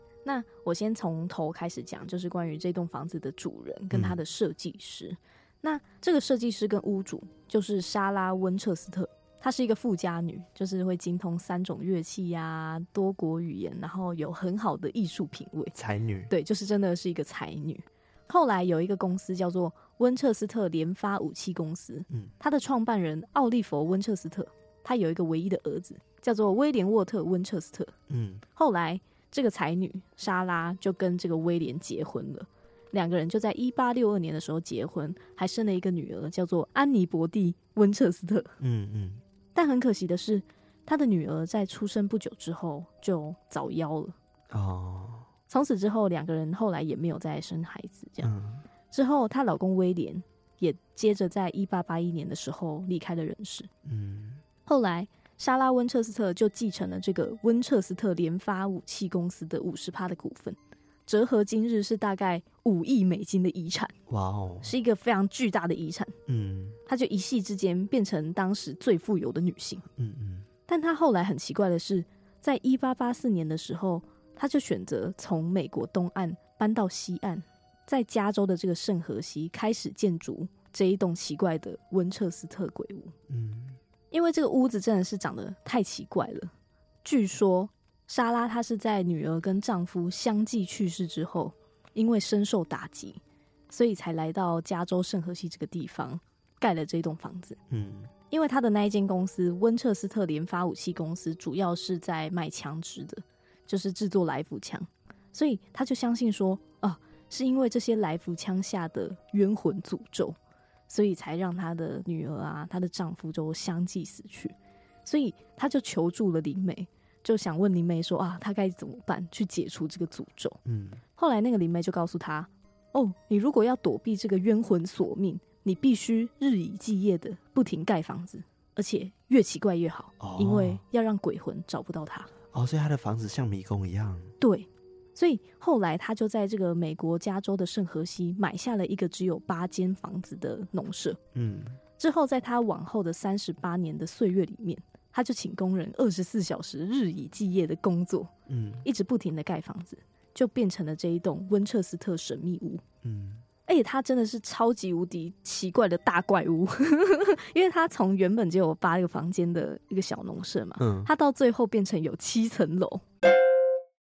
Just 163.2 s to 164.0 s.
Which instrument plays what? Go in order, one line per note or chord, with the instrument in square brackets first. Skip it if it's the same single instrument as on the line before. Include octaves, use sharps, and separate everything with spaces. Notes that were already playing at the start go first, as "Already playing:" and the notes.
[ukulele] C5 F5 F#5